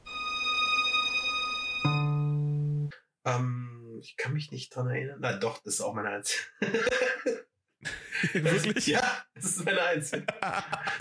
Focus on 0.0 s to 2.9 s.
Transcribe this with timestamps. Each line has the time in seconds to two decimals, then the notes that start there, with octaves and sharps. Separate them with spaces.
0.11 D#6
1.85 D3